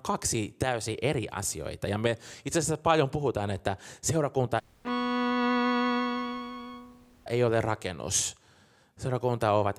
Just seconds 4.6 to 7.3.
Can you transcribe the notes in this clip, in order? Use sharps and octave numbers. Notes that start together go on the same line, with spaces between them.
B3 C#6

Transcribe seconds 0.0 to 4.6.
kaksi täysin eri asioita. Ja me itse asiassa paljon puhutaan, että seurakunta